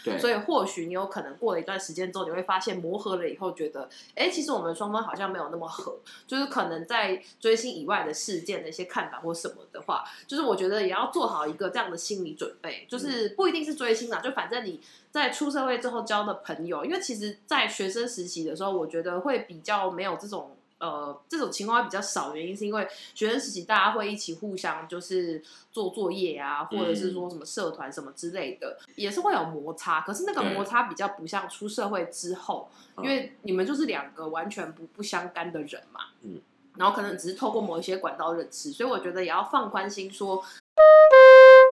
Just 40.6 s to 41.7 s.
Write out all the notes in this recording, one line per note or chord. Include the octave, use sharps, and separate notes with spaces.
D#5
C5